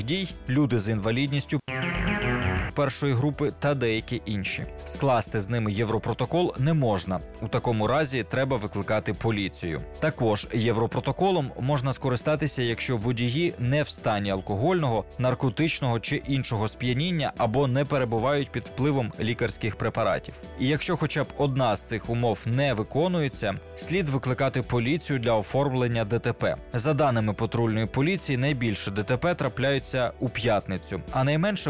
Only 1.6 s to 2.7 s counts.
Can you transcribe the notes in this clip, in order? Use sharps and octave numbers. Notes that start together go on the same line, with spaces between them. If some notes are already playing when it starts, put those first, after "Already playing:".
C3
F3
G#1
G#3
B2
F#2
A1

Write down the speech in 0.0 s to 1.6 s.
дій, люди з інвалідністю